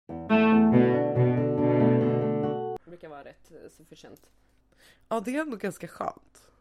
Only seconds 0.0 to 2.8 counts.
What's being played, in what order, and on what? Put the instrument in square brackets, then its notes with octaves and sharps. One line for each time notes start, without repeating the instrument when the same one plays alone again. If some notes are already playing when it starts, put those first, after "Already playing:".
[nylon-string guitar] E2
[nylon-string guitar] E2 [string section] A3
[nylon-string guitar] E2
[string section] B2 [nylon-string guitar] D3
[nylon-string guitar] D4
[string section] B2 [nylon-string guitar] D4
[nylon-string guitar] D3
[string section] B2 [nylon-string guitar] D4
[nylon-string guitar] A3
D3
A3
F#4